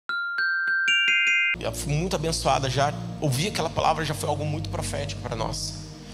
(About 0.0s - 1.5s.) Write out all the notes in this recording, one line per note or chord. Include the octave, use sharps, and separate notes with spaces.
F6
G6
G6
D7 F7
C7 D#7
C7 D#7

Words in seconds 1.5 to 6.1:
Fui muito abençoada já ouvir aquela palavra já foi algo muito profético para nós.